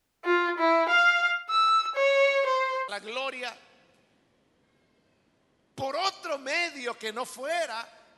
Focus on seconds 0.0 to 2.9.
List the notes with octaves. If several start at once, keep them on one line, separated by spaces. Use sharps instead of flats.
F4
E4
F5
E6
C#5
C5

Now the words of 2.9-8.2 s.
la gloria por otro medio que no fuera